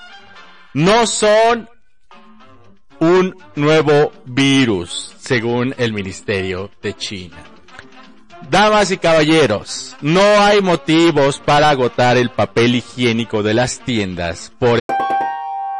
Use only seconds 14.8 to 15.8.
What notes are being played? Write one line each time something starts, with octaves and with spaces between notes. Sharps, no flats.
G5
C#6
G5
A#5